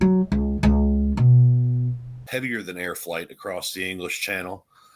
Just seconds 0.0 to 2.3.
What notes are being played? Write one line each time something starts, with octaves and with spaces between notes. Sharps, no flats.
F#3
C#2
C#2
B2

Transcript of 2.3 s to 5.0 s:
heavier than air flight across the English Channel.